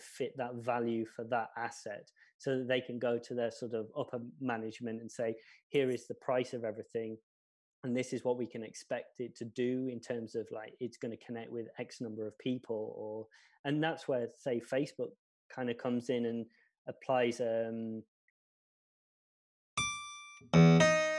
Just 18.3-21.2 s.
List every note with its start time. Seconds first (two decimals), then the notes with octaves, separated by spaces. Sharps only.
19.78 D6
20.54 E2
20.80 D#4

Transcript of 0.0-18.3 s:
fit that value for that asset so that they can go to their sort of upper management and say here is the price of everything and this is what we can expect it to do in terms of like it's going to connect with x number of people or and that's where say facebook kind of comes in and applies um